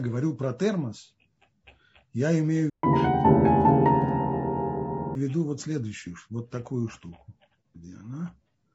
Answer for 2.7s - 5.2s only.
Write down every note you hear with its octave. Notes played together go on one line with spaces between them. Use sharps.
F1 D#2 C#3 E3 B5
A#5
F#5
G5
F1 D#2 C#3 E3 A5
G#5
F1 D#2 C#3 E3 A5
A#5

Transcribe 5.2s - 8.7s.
в виду вот следующую, вот такую штуку. Где она?